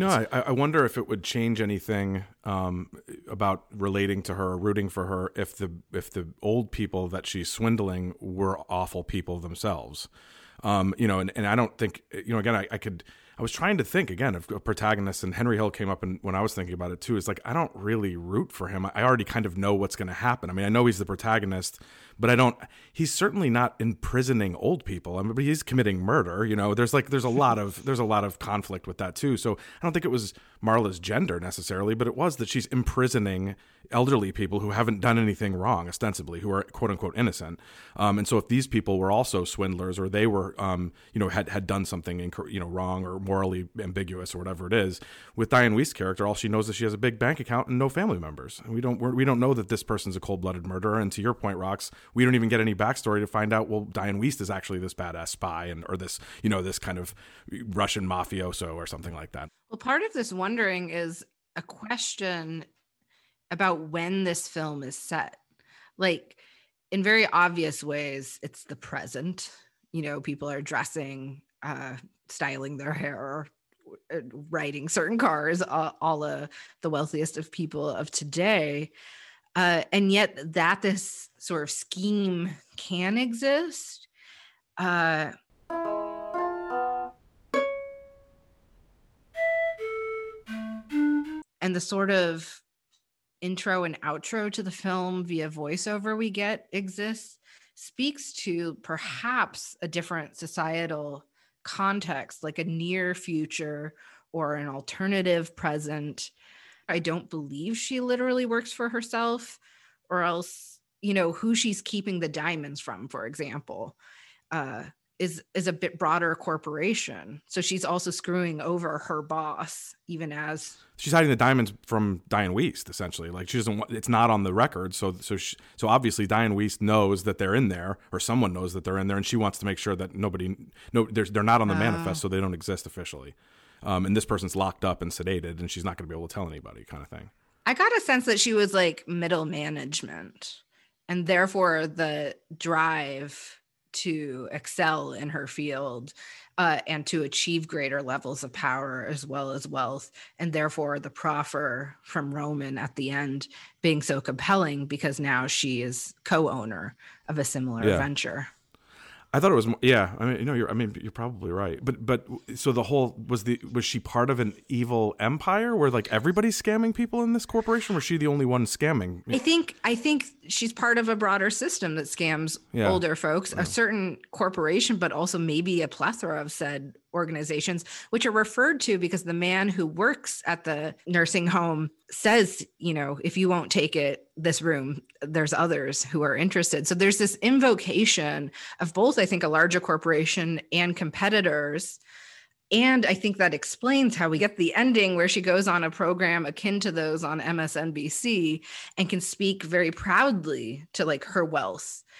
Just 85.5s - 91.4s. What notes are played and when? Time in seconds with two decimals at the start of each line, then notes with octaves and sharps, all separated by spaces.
85.70 E4
85.85 G#3
86.34 F4 A5
86.70 B3
87.54 C#5
89.35 E5
89.78 A4
90.47 A3
90.90 D4
91.24 D#4